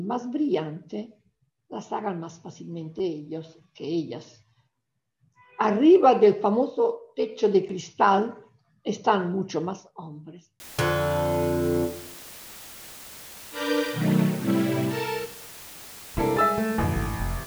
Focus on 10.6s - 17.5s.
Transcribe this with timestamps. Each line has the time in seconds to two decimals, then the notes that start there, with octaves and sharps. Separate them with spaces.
10.79 F2 D3
13.51 D4 A#4 B4 A#5 D6 G6
13.93 B2 D#3 F#3 A3
14.39 A2 C3 G3 E4
14.88 A4 A#4 A5
16.17 C3 G3 G#3 A#3 D4 E4 A4
16.36 G#4 E5 E6 A6
16.58 A3
16.78 A1 F2 G#2 B2 D3
16.95 G#1
17.19 F1 C3